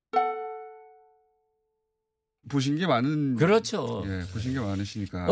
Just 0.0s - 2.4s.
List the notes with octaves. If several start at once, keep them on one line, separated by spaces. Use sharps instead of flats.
A4 F#5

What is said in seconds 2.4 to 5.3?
보신 게 많은 그렇죠. 예, 보신 게 많으시니까